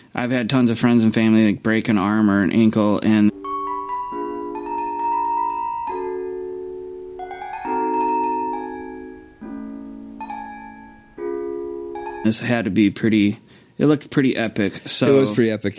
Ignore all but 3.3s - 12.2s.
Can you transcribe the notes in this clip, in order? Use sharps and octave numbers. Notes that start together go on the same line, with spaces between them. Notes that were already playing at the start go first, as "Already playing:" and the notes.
Already playing: D4 G4
C#6
B5
B5
B3 D4 F4 G#4
A5
A#5
A5
A#5
B5
A#5
B5
A#5
C#4 F#4 A4 A5
F#5
G5
G#5
A5
C4 D#4 F#4 A4 A#5
A#5
A5
A#5
A5
G#5
A3 C#4 E4
A5
G#5
C#4 F4 G#4
G#5
A5